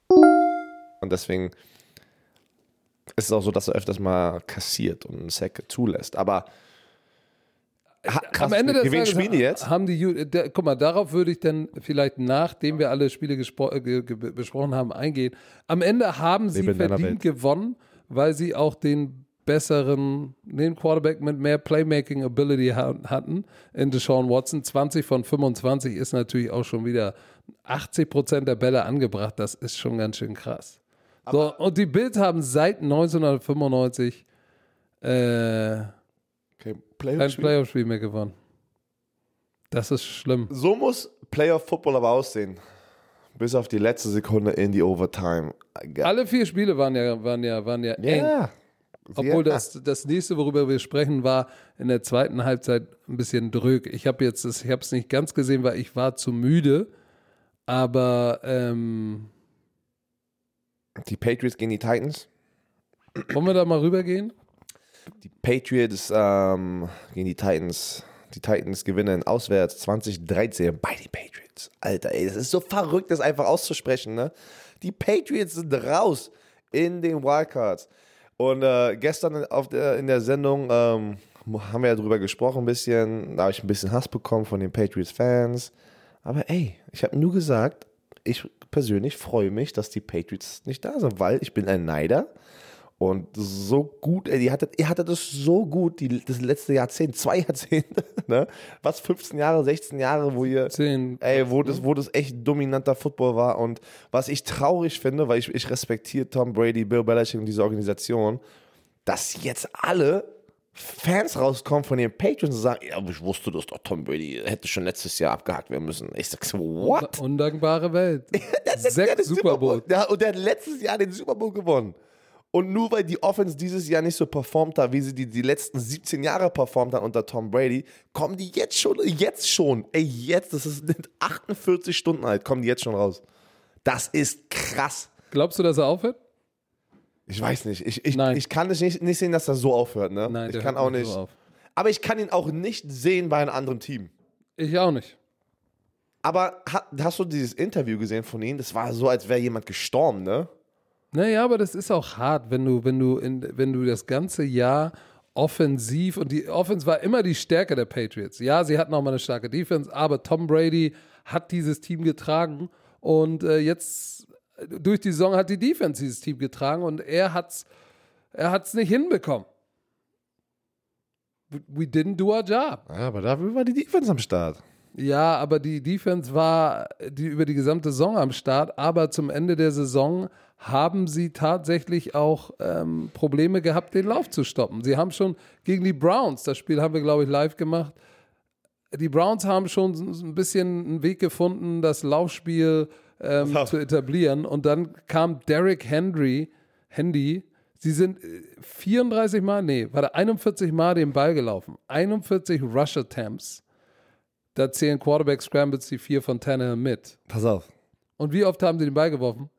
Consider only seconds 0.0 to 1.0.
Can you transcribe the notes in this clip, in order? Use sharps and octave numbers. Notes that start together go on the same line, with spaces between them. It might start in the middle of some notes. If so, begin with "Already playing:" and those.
F#4
D#4
F5